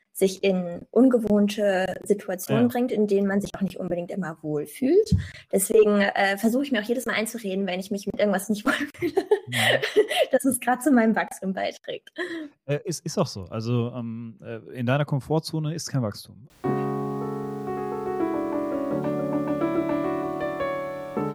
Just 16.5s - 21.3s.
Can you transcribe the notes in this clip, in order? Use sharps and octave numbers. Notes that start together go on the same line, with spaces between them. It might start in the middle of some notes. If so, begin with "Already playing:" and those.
C#3 G#3 F#4
A4
F#4
G#4
A4
F#4
E4
D4
D4
C#4
D3 F#3 A3 C#4
D4
C#4
D4
D4
E4
E4
D4
F#4
F#4
D5
C#5
D3 G#3 A4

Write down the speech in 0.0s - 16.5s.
sich in ungewohnte Situationen ja. bringt, in denen man sich auch nicht unbedingt immer wohlfühlt. Deswegen äh, versuche ich mir auch jedes Mal einzureden, wenn ich mich mit irgendwas nicht wohlfühle, ja. dass es gerade zu meinem Wachstum beiträgt. Äh, ist, ist auch so. Also ähm, äh, in deiner Komfortzone ist kein Wachstum.